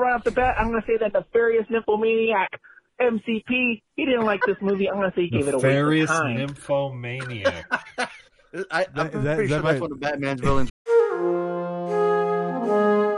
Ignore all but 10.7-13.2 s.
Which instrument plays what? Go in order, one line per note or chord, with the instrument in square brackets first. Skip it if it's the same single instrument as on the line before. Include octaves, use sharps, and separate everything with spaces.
[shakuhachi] A#4
G#4
[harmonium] F3 [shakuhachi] F4
[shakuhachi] G#4
[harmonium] C4
A#3
[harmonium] G#3 [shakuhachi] G#4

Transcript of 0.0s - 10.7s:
right off the bat, I'm going to say that nefarious nymphomaniac, MCP, he didn't like this movie. I'm going to say he gave it a waste Nefarious time. nymphomaniac. I, I'm That- pretty that- sure that that's might- one of Batman's villains